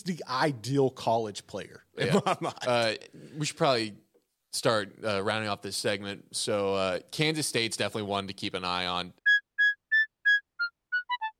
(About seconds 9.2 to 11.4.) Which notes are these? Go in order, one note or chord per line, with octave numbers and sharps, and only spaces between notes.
G#6
G#6
A6
G#6
F6
F#6
B5
A5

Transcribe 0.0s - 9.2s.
the ideal college player. in Yeah. my mind. Uh, we should probably start uh, rounding off this segment. So uh, Kansas State's definitely one to keep an eye on.